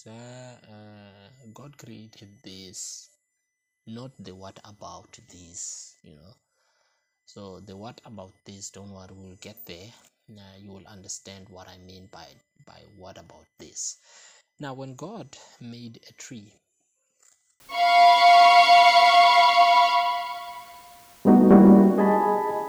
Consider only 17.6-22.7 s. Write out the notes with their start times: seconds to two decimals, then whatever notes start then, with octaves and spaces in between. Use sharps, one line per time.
17.73 F5 B5 C#6
21.25 G3 A3 B3 D#4 F#4
21.51 G3 A#3 C#4 E4 F#4
21.98 G#4 D#5 G#5 A5 B5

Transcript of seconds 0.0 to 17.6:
Uh, uh, God created this, not the what about this, you know. So, the what about this, don't worry, we'll get there. Now, you will understand what I mean by, by what about this. Now, when God made a tree,